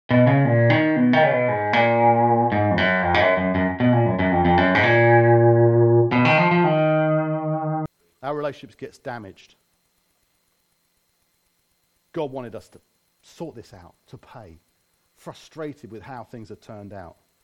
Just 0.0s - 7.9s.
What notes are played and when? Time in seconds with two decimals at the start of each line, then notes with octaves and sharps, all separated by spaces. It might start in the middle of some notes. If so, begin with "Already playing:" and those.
0.11 B2
0.27 C#3
0.45 A#2
0.70 D#3
0.96 B2
1.13 D#3
1.23 C#3
1.31 B2
1.48 G#2
1.73 A#2
2.52 G#2
2.71 F2
2.78 F#2
3.02 F2
3.14 G#2
3.21 F#2
3.37 F#2
3.55 F#2
3.80 B2
3.93 A#2
4.06 F#2
4.19 F#2
4.31 F2
4.45 F2
4.57 F#2
4.75 G#2
4.83 A#2
6.12 B2
6.25 D#3
6.38 F3
6.51 F3
6.64 D#3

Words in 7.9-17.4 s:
Our relationships gets damaged. God wanted us to sort this out, to pay. Frustrated with how things have turned out.